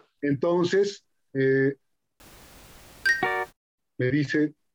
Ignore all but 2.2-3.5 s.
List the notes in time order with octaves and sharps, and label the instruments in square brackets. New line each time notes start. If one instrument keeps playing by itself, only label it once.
[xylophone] G6 A#6
[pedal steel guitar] F#4 A#4 D5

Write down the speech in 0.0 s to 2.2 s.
Entonces, eh,